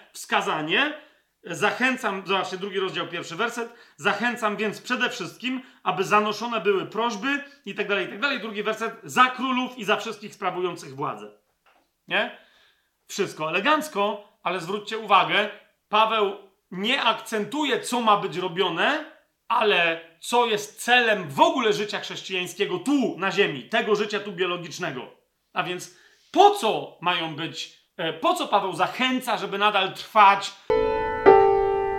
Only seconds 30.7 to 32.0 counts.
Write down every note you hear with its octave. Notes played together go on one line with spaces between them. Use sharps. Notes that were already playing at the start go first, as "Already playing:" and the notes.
Already playing: A4 B4
G4 A4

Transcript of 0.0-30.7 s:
wskazanie, Zachęcam, zobaczcie, drugi rozdział, pierwszy werset. Zachęcam więc przede wszystkim, aby zanoszone były prośby i tak dalej, i tak dalej. Drugi werset, za królów i za wszystkich sprawujących władzę. Nie? Wszystko elegancko, ale zwróćcie uwagę, Paweł nie akcentuje, co ma być robione, ale co jest celem w ogóle życia chrześcijańskiego tu na ziemi, tego życia tu biologicznego. A więc po co mają być, e, po co Paweł zachęca, żeby nadal trwać